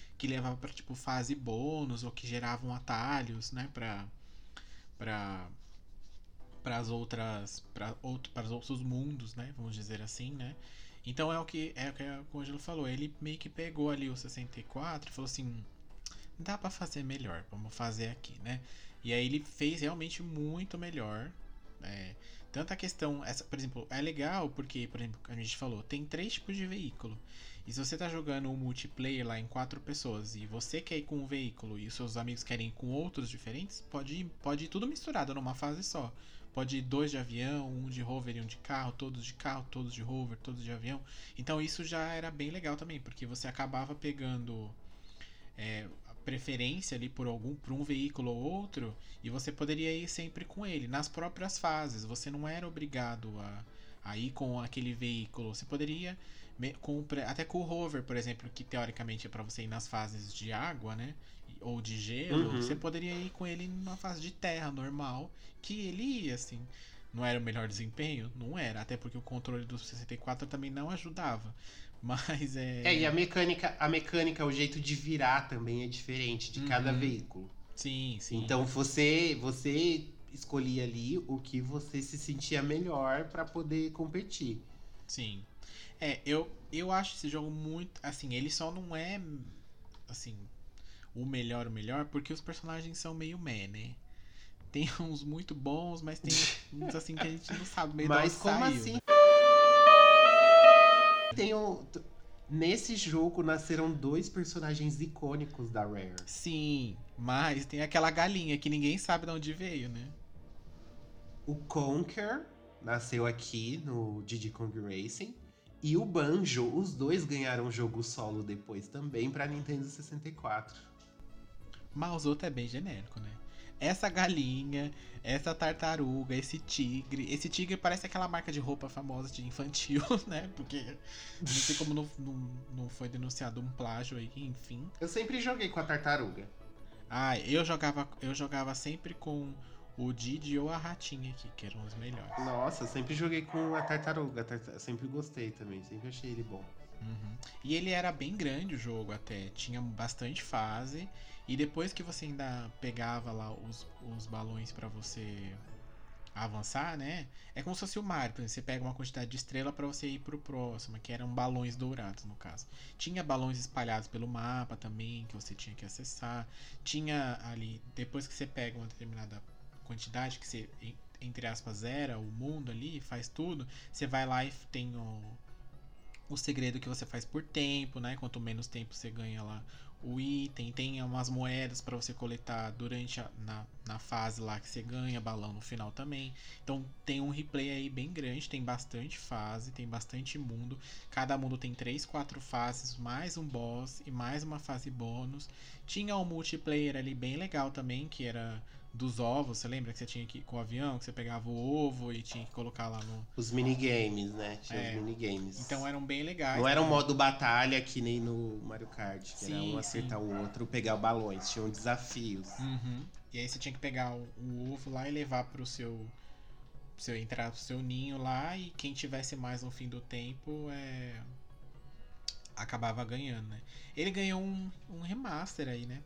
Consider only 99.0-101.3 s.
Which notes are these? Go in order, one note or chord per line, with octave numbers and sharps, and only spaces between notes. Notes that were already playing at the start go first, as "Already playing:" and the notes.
D5
D#5
E5
D#5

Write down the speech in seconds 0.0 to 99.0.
que levava pra, tipo, fase bônus, ou que geravam atalhos, né, pra. pra para as outras para outro, para os outros mundos, né? Vamos dizer assim, né? Então é o que é o que a Angelo falou. Ele meio que pegou ali o 64 e falou assim: dá pra fazer melhor, vamos fazer aqui, né? E aí ele fez realmente muito melhor. É, tanto a questão, essa, por exemplo, é legal porque, por exemplo, a gente falou, tem três tipos de veículo. E se você tá jogando um multiplayer lá em quatro pessoas e você quer ir com um veículo e os seus amigos querem ir com outros diferentes, pode pode ir tudo misturado numa fase só. Pode ir dois de avião, um de rover e um de carro, todos de carro, todos de rover, todos de avião. Então isso já era bem legal também, porque você acabava pegando é, preferência ali por algum por um veículo ou outro e você poderia ir sempre com ele nas próprias fases. Você não era obrigado a, a ir com aquele veículo. Você poderia com, até com o rover, por exemplo, que teoricamente é para você ir nas fases de água, né? Ou de gelo, Uhum. você poderia ir com ele numa fase de terra normal, que ele ia assim. Não era o melhor desempenho? Não era, até porque o controle do 64 também não ajudava. Mas é. É, e a mecânica, a mecânica, o jeito de virar também é diferente de cada Uhum. veículo. Sim, sim. Então você, você escolhia ali o que você se sentia melhor pra poder competir. Sim. É, eu, eu acho esse jogo muito. Assim, ele só não é. Assim. O melhor, o melhor, porque os personagens são meio meh, né? Tem uns muito bons, mas tem uns assim que a gente não sabe meio Mas como saiu, assim né?